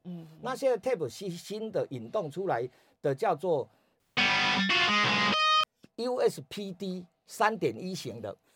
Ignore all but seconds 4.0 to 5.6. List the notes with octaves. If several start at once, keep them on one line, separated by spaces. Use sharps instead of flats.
G3 B3
F4 F#4
G#3
B1 G#3
D#5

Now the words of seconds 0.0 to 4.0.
嗯。那现在 Type C 新的引动出来 的叫做